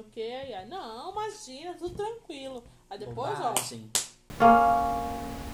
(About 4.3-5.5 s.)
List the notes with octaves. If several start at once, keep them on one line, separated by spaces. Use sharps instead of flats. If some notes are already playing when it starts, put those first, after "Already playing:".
A#3 C#4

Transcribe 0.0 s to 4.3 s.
o que. Aí, aí, não, imagina, tudo tranquilo. Aí depois, Bobagem.